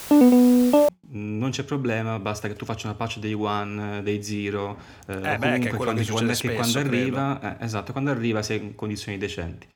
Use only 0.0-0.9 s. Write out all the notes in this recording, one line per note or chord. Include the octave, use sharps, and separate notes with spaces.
D4
B3
B3
D4